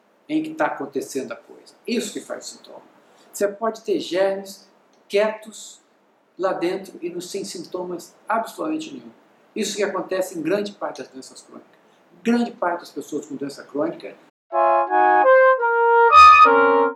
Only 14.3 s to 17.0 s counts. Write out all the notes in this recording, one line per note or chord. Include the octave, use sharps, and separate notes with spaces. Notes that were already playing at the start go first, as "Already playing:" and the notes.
F4 C#5 E5 G#5
D#4 F#4 G#5
C5
A#4
D5 D6 D#6
C4 C#4 A#4